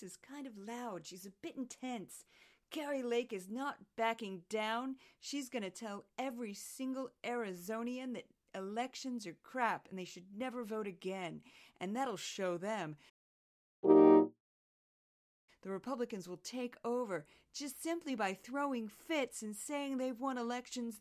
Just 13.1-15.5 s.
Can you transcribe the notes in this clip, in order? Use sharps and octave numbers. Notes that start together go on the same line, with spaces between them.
A#2 F#3 A#3 D#4 G4